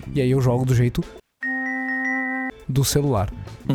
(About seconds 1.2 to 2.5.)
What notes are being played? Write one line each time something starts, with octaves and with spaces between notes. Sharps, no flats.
C4 A#6
B6
A#6
B6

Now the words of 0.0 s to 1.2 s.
E aí eu jogo do jeito